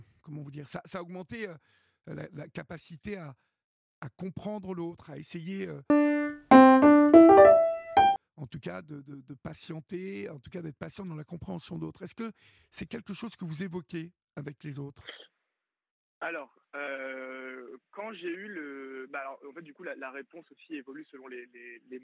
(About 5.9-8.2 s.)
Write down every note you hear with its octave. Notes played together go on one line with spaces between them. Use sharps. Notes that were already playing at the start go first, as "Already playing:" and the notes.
Already playing: D4
C4
D4
E4
G4
D5
E5
G5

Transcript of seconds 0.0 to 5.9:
comment vous dire, ça, ça la, capacité à, comprendre l'autre, à essayer,